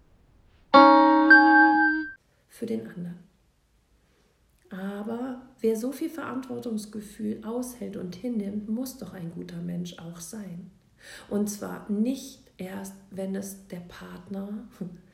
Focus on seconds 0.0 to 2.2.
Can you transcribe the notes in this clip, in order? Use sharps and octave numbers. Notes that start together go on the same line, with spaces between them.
C#4 D#4 A#5
G#5 G6